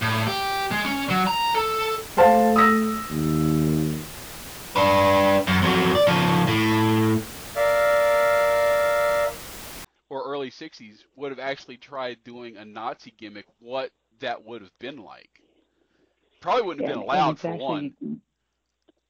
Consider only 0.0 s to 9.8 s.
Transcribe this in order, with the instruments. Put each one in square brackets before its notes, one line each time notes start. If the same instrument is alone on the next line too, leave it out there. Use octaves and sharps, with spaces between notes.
[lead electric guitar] A2
G4
G#3
C#4
F#3
A#5
A4
[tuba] A3 [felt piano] C5 F5 A5
[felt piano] D#6 E6 A#6
[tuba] D#2
[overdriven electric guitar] D4 B4
F#2
F2 F#3
D5
C#3 F3
A2
[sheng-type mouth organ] A#4 D5 E5 F5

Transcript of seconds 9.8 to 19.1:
or early 60s, would have actually tried doing a Nazi gimmick, what that would have been like. Probably wouldn't have been allowed for one.